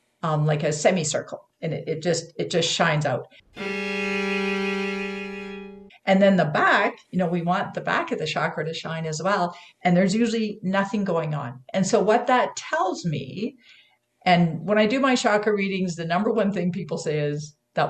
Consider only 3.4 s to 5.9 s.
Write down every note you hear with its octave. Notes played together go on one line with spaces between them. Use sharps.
G3 G#4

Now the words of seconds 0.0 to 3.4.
um, like a semicircle, and it, it just it just shines out.